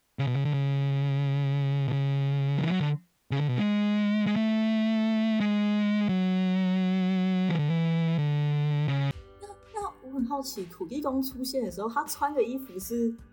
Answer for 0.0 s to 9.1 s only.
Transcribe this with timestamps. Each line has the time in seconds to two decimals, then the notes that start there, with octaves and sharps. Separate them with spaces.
0.19 C#3
0.27 B2
0.36 C#3
0.45 D3
0.54 C#3
1.88 B2
1.92 C#3
2.57 F#3
2.62 E3
2.71 F#3
2.80 D3
3.31 C#3
3.41 D3
3.49 B2
3.58 G#3
4.27 G#3
4.36 A3
5.40 G#3
6.09 F#3
7.49 E3
7.59 D3
7.70 E3
8.18 D3
8.88 C#3